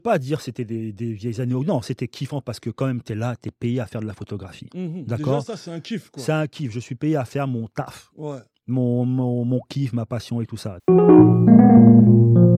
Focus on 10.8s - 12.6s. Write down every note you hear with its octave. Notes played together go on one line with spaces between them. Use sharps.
F3 F#4
G#4
D#4 F#4
A#2
G#3 A#3
B3
A#3
A#2
A#2
F3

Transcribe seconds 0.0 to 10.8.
pas dire c'était des, des vieilles années, non, c'était kiffant parce que quand même t'es là, t'es payé à faire de la photographie. Mhm. D'accord. Déjà, ça, c'est un kiff. C'est un kiff, je suis payé à faire mon taf, Ouais. mon, mon, mon kiff, ma passion et tout ça.